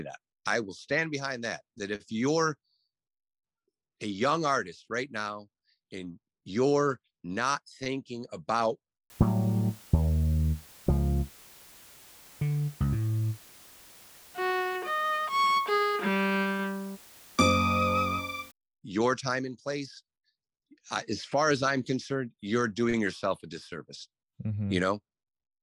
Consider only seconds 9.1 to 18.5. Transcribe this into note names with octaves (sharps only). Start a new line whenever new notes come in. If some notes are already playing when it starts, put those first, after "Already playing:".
A2 F#3 G3
D#2
C#2 F3
D3
C#2
A2
F#4
D#5
C#6
G#4
G3
F#1 D6 D#6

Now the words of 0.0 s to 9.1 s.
that. I will stand behind that. That if you're a young artist right now and you're not thinking about